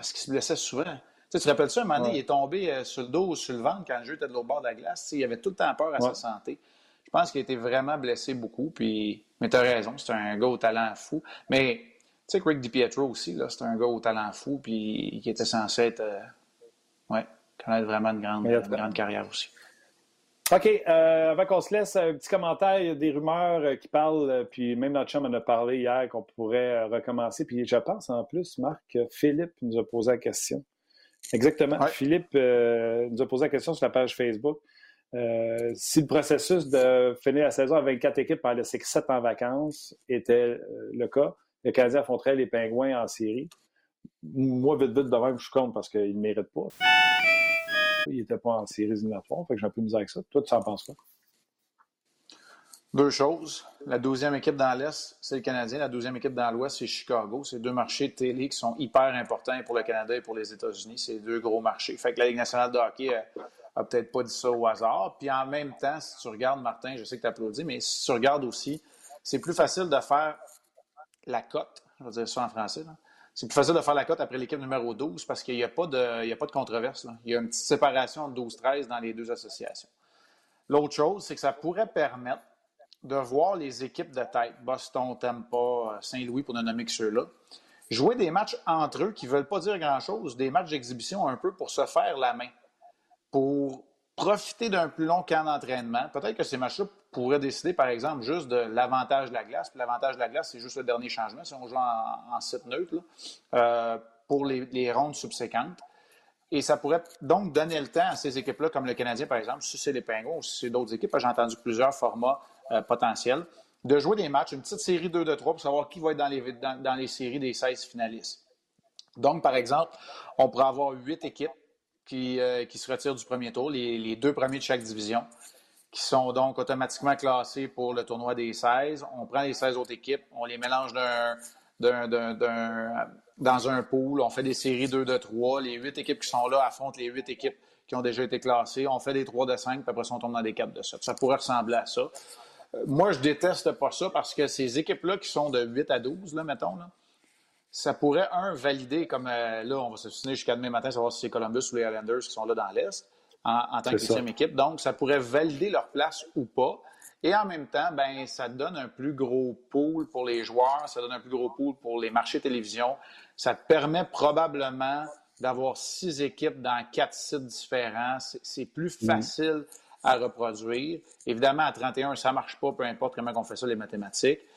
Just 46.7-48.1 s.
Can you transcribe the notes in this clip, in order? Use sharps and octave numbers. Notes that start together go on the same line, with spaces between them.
F#5 A5
E5 D7
D#5 G#6